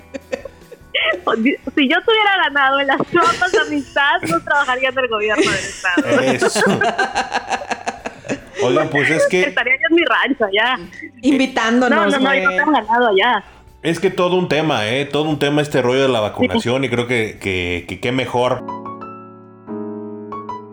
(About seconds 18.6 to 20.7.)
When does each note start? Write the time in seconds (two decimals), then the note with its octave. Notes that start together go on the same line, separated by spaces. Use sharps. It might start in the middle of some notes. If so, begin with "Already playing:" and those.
Already playing: A2 F#3 C#4
18.68 B5
18.85 C#6
19.01 E6
19.67 A2 G#3 D#4
20.32 C#6
20.49 B5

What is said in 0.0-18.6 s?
Si yo tuviera ganado en las Chuapas, amistad, no trabajaría en el gobierno del estado. Eso. Oigan, pues es que Estaría yo en mi rancho allá. Invitándonos, No, no, no, güey. yo tengo ganado allá. Es que todo un tema, ¿eh? Todo un tema este rollo de la vacunación y creo que que, que qué mejor